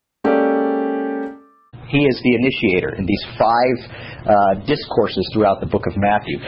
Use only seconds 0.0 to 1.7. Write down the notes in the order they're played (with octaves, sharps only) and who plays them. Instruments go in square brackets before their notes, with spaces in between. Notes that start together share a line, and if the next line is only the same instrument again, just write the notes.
[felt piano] G#3 A#3 C#4 G4 A4 D5